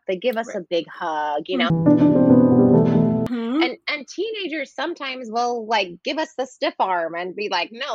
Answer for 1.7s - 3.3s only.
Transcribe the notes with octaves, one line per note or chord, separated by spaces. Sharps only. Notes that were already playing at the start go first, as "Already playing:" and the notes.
Already playing: E3
B2 D4
D4
B2
C4
B2 B3
B2
G3
E3 A3
E3 A3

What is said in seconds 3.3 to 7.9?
Mm-hmm. And and teenagers sometimes will like give us the stiff arm and be like, "No,